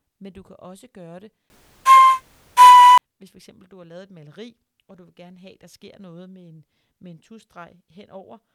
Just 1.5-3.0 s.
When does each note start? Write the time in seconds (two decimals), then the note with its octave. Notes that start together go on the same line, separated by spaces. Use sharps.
1.87 C6
2.58 B5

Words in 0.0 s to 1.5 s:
men du kan også gøre det,